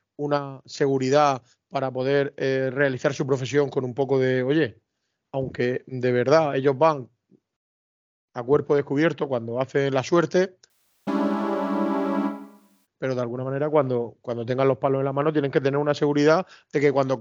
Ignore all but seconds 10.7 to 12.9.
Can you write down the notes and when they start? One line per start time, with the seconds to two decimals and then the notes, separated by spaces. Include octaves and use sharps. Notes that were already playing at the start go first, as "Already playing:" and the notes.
11.07 G3 G#3 C#4 D4 E4